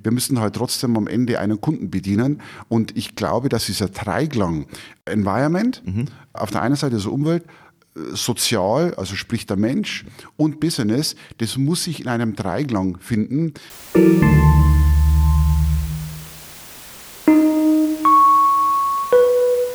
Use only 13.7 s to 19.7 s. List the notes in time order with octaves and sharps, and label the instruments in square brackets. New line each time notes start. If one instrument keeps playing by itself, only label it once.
[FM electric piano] E3 F#3 A4 A#4 D5
A1 D2 D#3 A5 C6
[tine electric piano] D#4
C#6
B4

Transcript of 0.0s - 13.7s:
Wir müssen halt trotzdem am Ende einen Kunden bedienen. Und ich glaube, dass dieser Dreiklang Environment, mhm. auf der einen Seite also Umwelt, sozial, also sprich der Mensch und Business, das muss sich in einem Dreiklang finden.